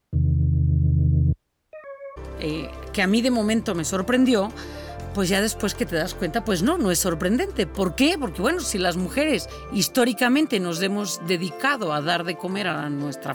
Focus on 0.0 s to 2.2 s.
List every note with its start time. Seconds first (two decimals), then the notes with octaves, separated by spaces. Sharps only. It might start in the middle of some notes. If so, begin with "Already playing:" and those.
0.13 E2 C3 D#3
1.73 D#5
1.84 C#5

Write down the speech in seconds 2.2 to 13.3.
eh, que a mí de momento me sorprendió, pues ya después que te das cuenta, pues no, no es sorprendente. ¿Por qué? Porque bueno, si las mujeres históricamente nos hemos dedicado a dar de comer a nuestra